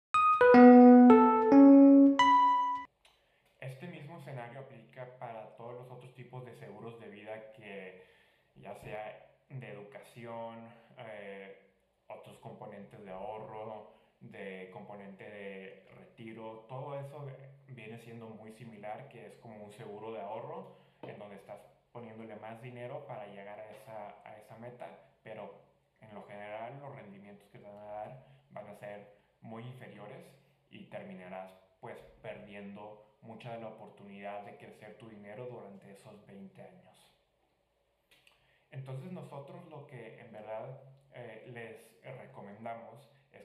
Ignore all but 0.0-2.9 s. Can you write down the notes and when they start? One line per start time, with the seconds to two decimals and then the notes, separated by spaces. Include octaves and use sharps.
0.14 D#6
0.41 B4
0.54 B3
1.10 A4
1.52 C#4
2.19 B5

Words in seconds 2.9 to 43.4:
Este mismo escenario aplica para todos los otros tipos de seguros de vida que ya sea de educación, eh, otros componentes de ahorro, de componente de retiro, todo eso viene siendo muy similar, que es como un seguro de ahorro, en donde estás poniéndole más dinero para llegar a esa, a esa meta, pero en lo general los rendimientos que te van a dar van a ser muy inferiores y terminarás pues perdiendo mucha de la oportunidad de crecer tu dinero durante esos 20 años. Entonces nosotros lo que en verdad eh, les recomendamos es